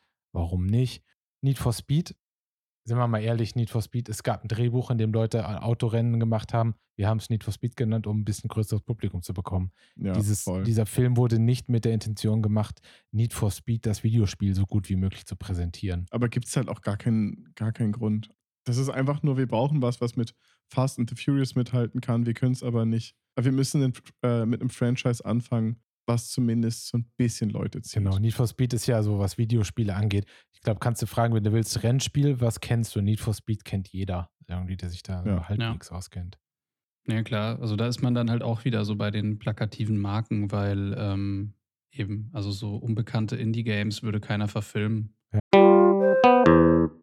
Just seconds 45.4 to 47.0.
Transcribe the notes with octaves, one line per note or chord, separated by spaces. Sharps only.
G3 F4
C5
B3
E2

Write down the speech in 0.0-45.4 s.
warum nicht? Need for Speed, sind wir mal ehrlich, Need for Speed, es gab ein Drehbuch, in dem Leute Autorennen gemacht haben. Wir haben es Need for Speed genannt, um ein bisschen größeres Publikum zu bekommen. Ja, Dieses, voll. dieser Film wurde nicht mit der Intention gemacht, Need for Speed, das Videospiel, so gut wie möglich zu präsentieren. Aber gibt es halt auch gar keinen, gar keinen Grund. Das ist einfach nur, wir brauchen was, was mit Fast and the Furious mithalten kann. Wir können es aber nicht. Aber wir müssen den, äh, mit einem Franchise anfangen, was zumindest so ein bisschen Leute zieht. Genau, Need for Speed ist ja so, was Videospiele angeht. Ich glaube, kannst du fragen, wenn du willst, Rennspiel, was kennst du? Need for Speed kennt jeder, irgendwie, der sich da Ja. halbwegs auskennt. Ja, klar. Also da ist man dann halt auch wieder so bei den plakativen Marken, weil ähm, eben, also so unbekannte Indie-Games würde keiner verfilmen.